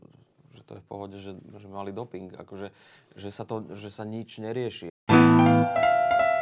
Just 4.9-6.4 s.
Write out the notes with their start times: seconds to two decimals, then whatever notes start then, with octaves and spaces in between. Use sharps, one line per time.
5.09 A2 E3 B3 E4 A5
5.39 G5
5.46 F5
5.76 E5
5.83 F5
6.11 F5
6.19 E5